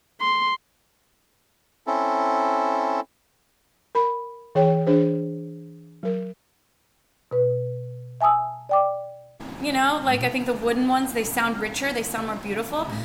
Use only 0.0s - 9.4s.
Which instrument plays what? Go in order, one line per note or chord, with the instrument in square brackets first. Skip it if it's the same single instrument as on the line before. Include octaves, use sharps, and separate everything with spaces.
[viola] C6
[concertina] C4 C#4 E4 A4
[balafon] A#4 B5
E3 G#4 C#5 G5
E3 D4 G#4 C5
F#3 A#4
[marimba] B2 B4
E5 G#5 A5 D#6 E6
D5 G5 D6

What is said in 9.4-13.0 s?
You know, like I think the wooden ones they sound richer, they sound more beautiful,